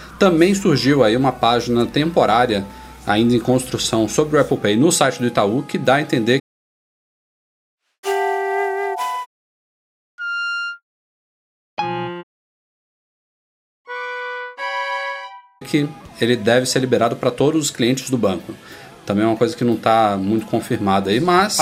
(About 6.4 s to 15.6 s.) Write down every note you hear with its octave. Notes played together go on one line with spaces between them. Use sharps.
G4 F5 F#5 A5
B5
F6
B1 F3 G#5
B4 C#6 D6
C#5 G5 B5